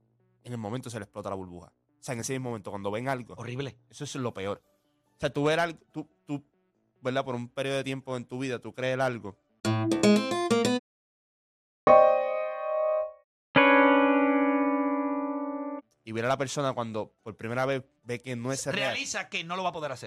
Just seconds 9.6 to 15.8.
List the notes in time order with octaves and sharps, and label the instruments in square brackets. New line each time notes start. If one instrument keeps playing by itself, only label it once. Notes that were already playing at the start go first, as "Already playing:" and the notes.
[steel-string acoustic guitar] A2
D2
G#3
C4
F4
A#3
B3
[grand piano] C5 D5 D#5 G5 C#6
[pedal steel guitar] C#4 D4 B4 C#5